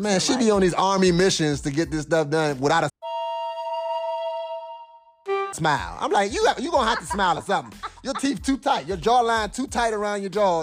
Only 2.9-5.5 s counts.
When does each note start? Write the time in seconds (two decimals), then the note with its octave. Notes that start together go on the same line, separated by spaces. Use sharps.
3.03 E5 A#5
5.28 G4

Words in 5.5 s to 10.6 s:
smile. I'm like, you got, you gonna have to smile or something. Your teeth too tight, your jawline too tight around your jaw.